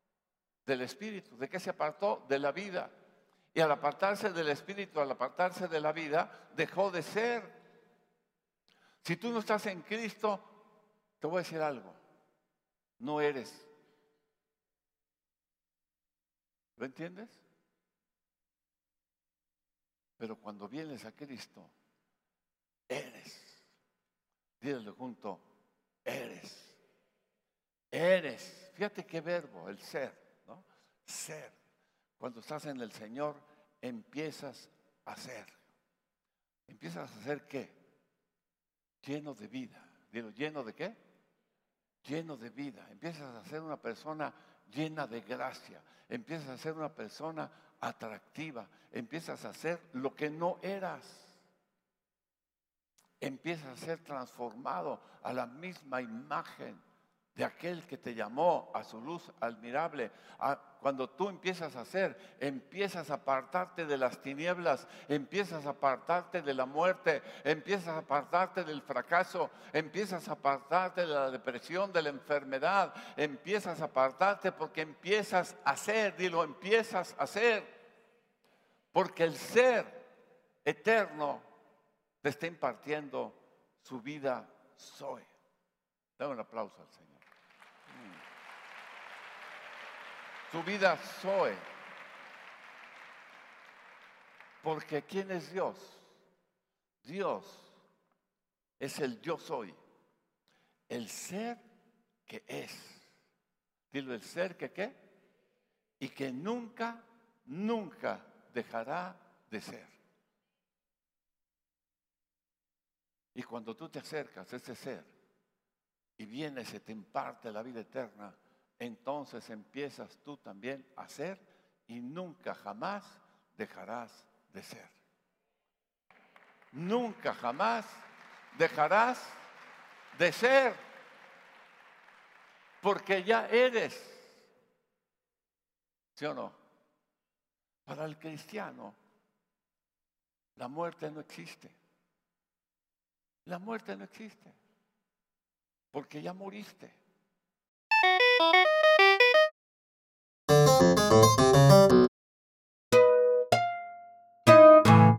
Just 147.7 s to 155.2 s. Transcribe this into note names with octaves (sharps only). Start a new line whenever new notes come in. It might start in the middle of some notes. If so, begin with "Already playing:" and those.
A5
F#4
B4
E4
F#4
D#5
D#5
G4
B4
D#5
D3
C4
F2
G#3
A2
C5
C3
C#3
G3
B1
B4 D#5
F5
D#4 E4 D#5
A2 C#3 E3